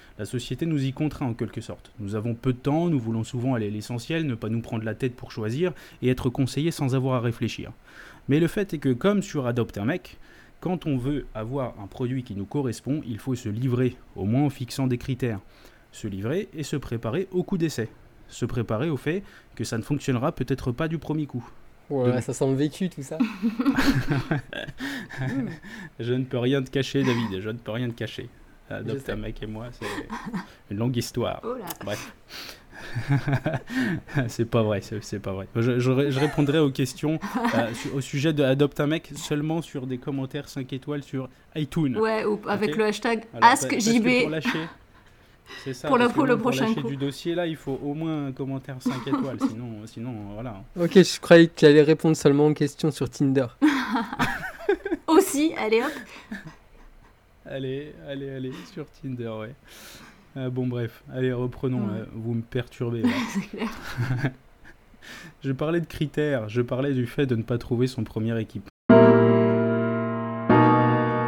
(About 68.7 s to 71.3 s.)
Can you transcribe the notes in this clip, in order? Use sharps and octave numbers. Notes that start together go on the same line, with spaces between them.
A#2 G3 A#3 E4 A#4
B2 A#3 D#4 A#4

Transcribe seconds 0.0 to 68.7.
La société nous y contraint en quelque sorte. Nous avons peu de temps, nous voulons souvent aller à l'essentiel, ne pas nous prendre la tête pour choisir et être conseillé sans avoir à réfléchir. Mais le fait est que comme sur Adopte un mec, quand on veut avoir un produit qui nous correspond, il faut se livrer, au moins en fixant des critères se livrer et se préparer au coup d'essai. Se préparer au fait que ça ne fonctionnera peut-être pas du premier coup. Ouais, De- ça semble vécu tout ça. Je ne peux rien te cacher, David, je ne peux rien te cacher. Adopte un mec et moi, c'est une longue histoire. Oh là. Bref. c'est pas vrai, c'est pas vrai. Je, je ré- je répondrai aux questions euh, su- au sujet de Adopte un mec seulement sur des commentaires 5 étoiles sur iTunes. Ouais, ou avec le hashtag AskJB. Pour. C'est ça. Pour le- pour le prochain lâcher coup. du dossier là, il faut au moins un commentaire 5 étoiles, sinon, sinon voilà. Ok, je croyais que tu allais répondre seulement aux questions sur Tinder. Aussi, allez hop. Allez, allez, allez, sur Tinder, ouais. Euh, bon, bref, allez, reprenons. Ouais. euh, vous me perturbez. là. C'est clair. Je parlais de critères, je parlais du fait de ne pas trouver son, premier équipe,